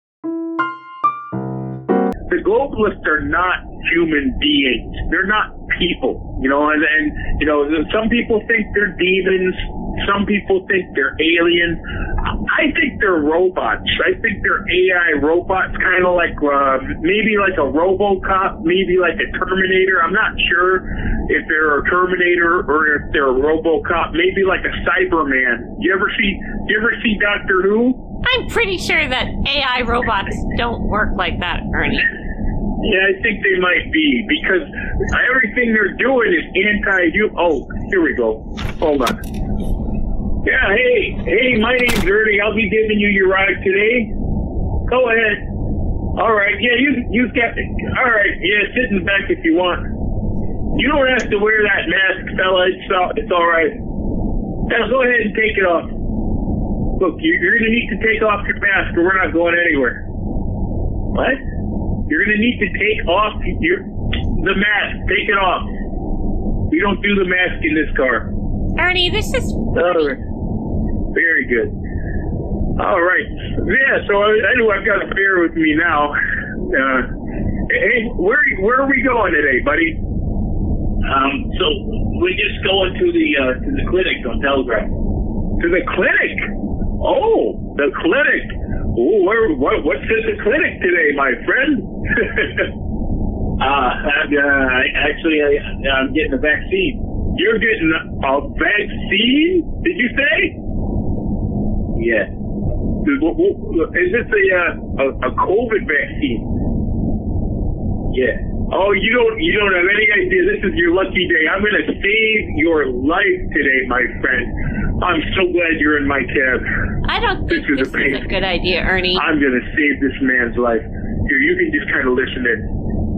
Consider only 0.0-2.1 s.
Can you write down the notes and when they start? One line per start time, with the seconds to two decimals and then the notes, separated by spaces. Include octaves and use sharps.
0.24 E4
0.59 C6 F6
1.04 D6
1.32 C2
1.89 G3 A#3 C4 F#4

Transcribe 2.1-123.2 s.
The globalists are not human beings. They're not people. You know, and, and you know, some people think they're demons. Some people think they're aliens. I think they're robots. I think they're AI robots, kind of like uh, maybe like a RoboCop, maybe like a Terminator. I'm not sure if they're a Terminator or if they're a RoboCop. Maybe like a Cyberman. You ever see? You ever see Doctor Who? I'm pretty sure that AI robots don't work like that, Ernie. Yeah, I think they might be because everything they're doing is anti-human. Oh, here we go. Hold on. Yeah, hey, hey, my name's Ernie. I'll be giving you your ride today. Go ahead. All right. Yeah, you you got. All right. Yeah, sit in the back if you want. You don't have to wear that mask, fella. It's all, it's all right. Now go ahead and take it off. Look, you- you're gonna need to take off your mask, or we're not going anywhere. What? You're gonna need to take off your the mask. Take it off. We don't do the mask in this car. Ernie, this is All right. Very good. All right. Yeah. So I, I know I've got a bear with me now. Uh, hey, where where are we going today, buddy? Um. So we're just going to the uh, to the clinic on Telegraph. To the clinic. Oh, the clinic. Oh, where, what, what's at the clinic today, my friend? uh, I'm, uh, actually, I, I'm getting a vaccine. You're getting a vaccine? Did you say? Yeah. Is this a uh, a, a COVID vaccine? Yeah. Oh, you don't you don't have any idea. This is your lucky day. I'm gonna save your life today, my friend. I'm so glad you're in my cab. I don't think This is a is a good idea, Ernie. I'm gonna save this man's life. Here, you can just kind of listen in.